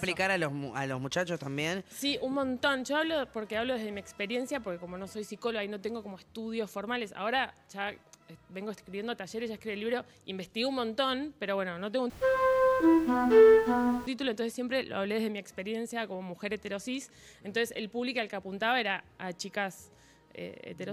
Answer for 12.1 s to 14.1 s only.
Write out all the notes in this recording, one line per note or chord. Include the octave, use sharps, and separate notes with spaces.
C5
E4
B3
A4
B3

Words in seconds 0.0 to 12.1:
aplicar a los, mu- a los muchachos también? Sí, un montón. Yo hablo porque hablo desde mi experiencia, porque como no soy psicóloga y no tengo como estudios formales, ahora ya vengo escribiendo talleres, ya escribí el libro, investigo un montón, pero bueno, no tengo un